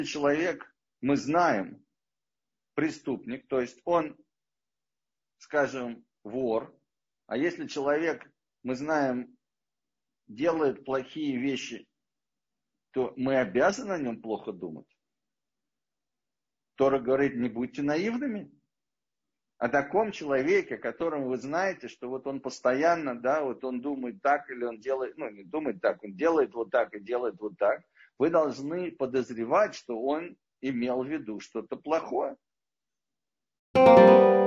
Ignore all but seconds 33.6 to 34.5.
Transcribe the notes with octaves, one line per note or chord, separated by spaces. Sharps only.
C4
A#3
G3
B3